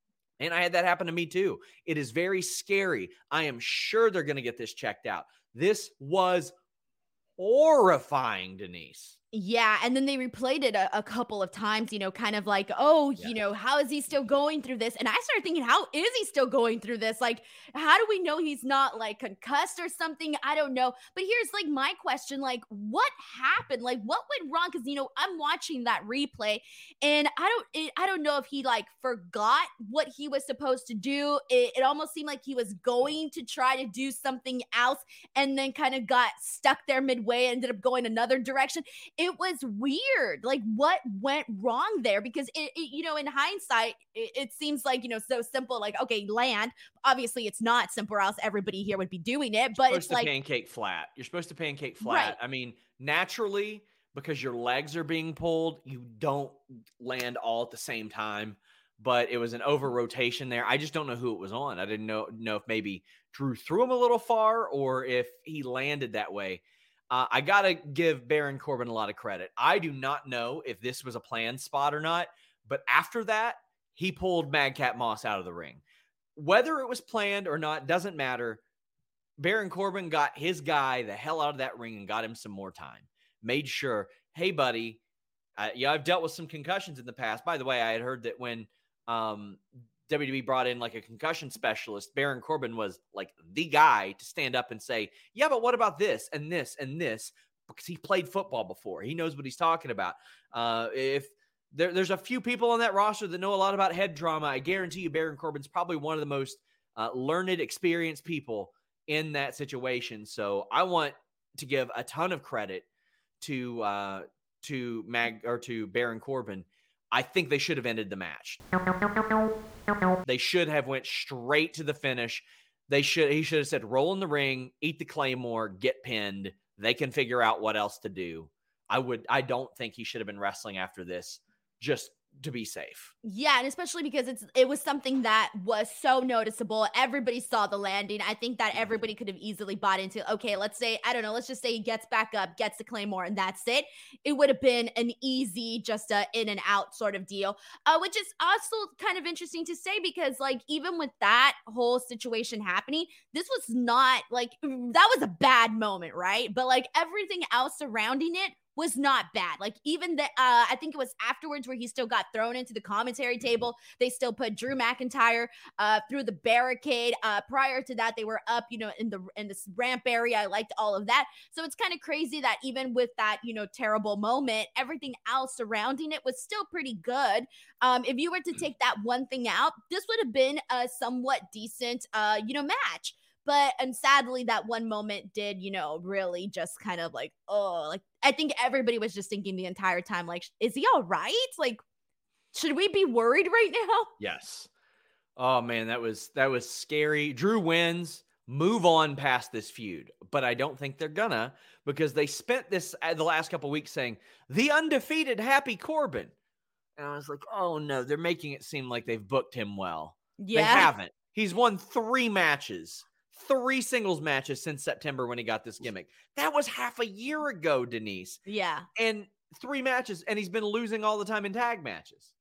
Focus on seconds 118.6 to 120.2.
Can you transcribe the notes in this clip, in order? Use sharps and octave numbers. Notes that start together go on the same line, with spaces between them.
F#3
F#3
G#3
A3
A3
G#3
F#3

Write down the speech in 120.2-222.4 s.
They should have went straight to the finish. They should he should have said roll in the ring, eat the claymore, get pinned. They can figure out what else to do. I would I don't think he should have been wrestling after this. Just to be safe. Yeah, and especially because it's it was something that was so noticeable. Everybody saw the landing. I think that everybody could have easily bought into. Okay, let's say I don't know. Let's just say he gets back up, gets the claymore, and that's it. It would have been an easy, just a in and out sort of deal. Uh, which is also kind of interesting to say because like even with that whole situation happening, this was not like that was a bad moment, right? But like everything else surrounding it was not bad. Like even the uh I think it was afterwards where he still got thrown into the commentary mm-hmm. table. They still put Drew McIntyre uh through the barricade. Uh prior to that, they were up, you know, in the in this ramp area. I liked all of that. So it's kind of crazy that even with that, you know, terrible moment, everything else surrounding it was still pretty good. Um, if you were to take that one thing out, this would have been a somewhat decent uh, you know, match. But and sadly, that one moment did, you know, really just kind of like, oh, like I think everybody was just thinking the entire time, like, is he all right? Like, should we be worried right now? Yes. Oh man, that was that was scary. Drew wins. Move on past this feud, but I don't think they're gonna because they spent this uh, the last couple weeks saying the undefeated Happy Corbin, and I was like, oh no, they're making it seem like they've booked him well. Yeah, they haven't. He's won three matches three singles matches since September when he got this gimmick. That was half a year ago, Denise. Yeah. And three matches, and he's been losing all the time in tag matches.